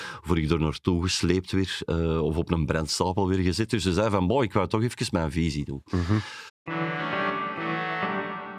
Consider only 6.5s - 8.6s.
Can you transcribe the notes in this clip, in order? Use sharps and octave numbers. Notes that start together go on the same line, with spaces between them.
D3 E3 F#3
A3 C#4
G3 D4 G4
E3 F#3 A3
G3 D4 G4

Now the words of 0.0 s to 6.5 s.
voor ik er naartoe gesleept werd uh, of op een brandstapel weer gezet. Dus ze zei van, boy, ik wou toch even mijn visie doen. Mhm.